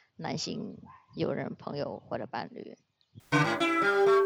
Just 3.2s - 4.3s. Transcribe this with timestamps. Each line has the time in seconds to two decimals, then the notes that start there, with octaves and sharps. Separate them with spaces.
3.32 C#3
3.44 G#2
3.60 E4
3.82 G3
4.06 A3